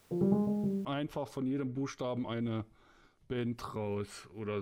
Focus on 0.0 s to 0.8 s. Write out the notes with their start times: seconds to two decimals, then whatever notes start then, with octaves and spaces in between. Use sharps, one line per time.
0.11 F3
0.21 G3
0.32 G#3
0.47 G#3
0.63 G3